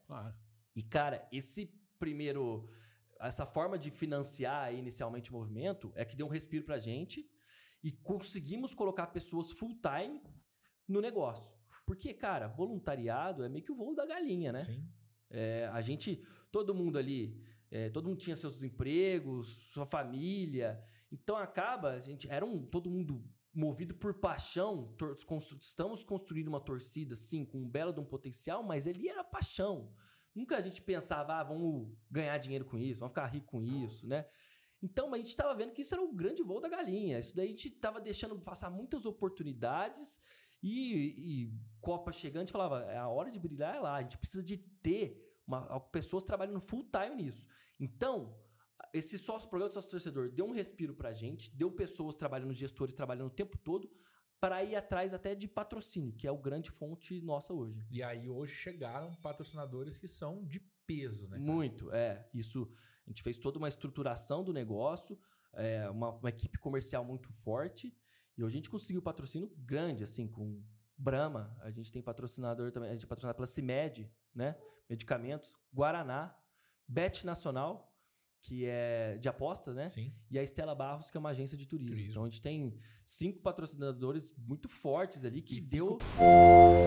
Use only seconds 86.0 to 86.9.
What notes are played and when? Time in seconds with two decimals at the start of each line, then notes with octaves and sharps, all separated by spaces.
86.19 F2 F5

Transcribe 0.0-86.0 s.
Claro. E, cara, esse primeiro. Essa forma de financiar inicialmente o movimento é que deu um respiro pra gente e conseguimos colocar pessoas full time no negócio. Porque, cara, voluntariado é meio que o voo da galinha, né? Sim. É, a gente, todo mundo ali, é, todo mundo tinha seus empregos, sua família. Então acaba, a gente era um, todo mundo movido por paixão. tor- constru- estamos construindo uma torcida, sim, com um belo de um potencial, mas ele era paixão. Nunca a gente pensava, ah, vamos ganhar dinheiro com isso, vamos ficar rico com isso, né? Então, a gente estava vendo que isso era o grande voo da galinha. Isso daí a gente estava deixando passar muitas oportunidades e, e Copa chegando, a gente falava, é a hora de brilhar é lá. A gente precisa de ter uma- pessoas trabalhando full time nisso. Então, esse sócio programa do sócio torcedor deu um respiro pra gente, deu pessoas trabalhando, gestores trabalhando o tempo todo, para ir atrás até de patrocínio, que é o grande fonte nossa hoje. E aí hoje chegaram patrocinadores que são de peso, né? cara? Muito, é. Isso, a gente fez toda uma estruturação do negócio, é, uma, uma equipe comercial muito forte, e hoje a gente conseguiu patrocínio grande, assim, com Brahma, a gente tem patrocinador também, a gente é patrocinado pela CIMED, né? Medicamentos, Guaraná, Bet Nacional, que é de aposta, né? Sim. E a Estela Barros, que é uma agência de turismo. Turismo. Então a gente tem cinco patrocinadores muito fortes ali que e deu.